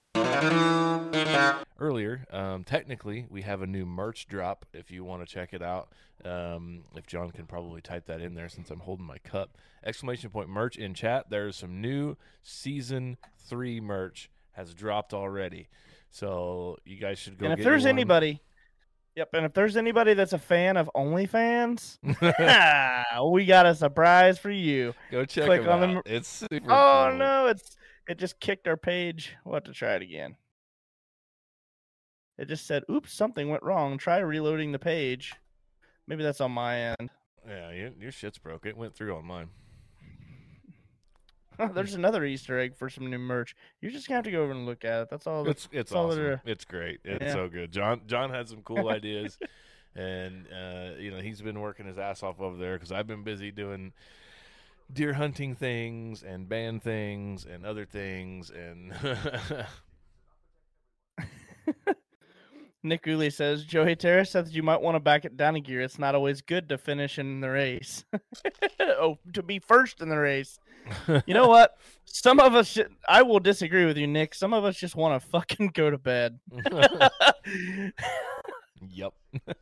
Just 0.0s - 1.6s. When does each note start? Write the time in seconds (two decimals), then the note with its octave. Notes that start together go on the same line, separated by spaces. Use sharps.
0.15 A2
0.24 B2
0.32 C#3
0.41 D#3
0.50 E3
1.13 D#3
1.25 D#3
1.34 C#3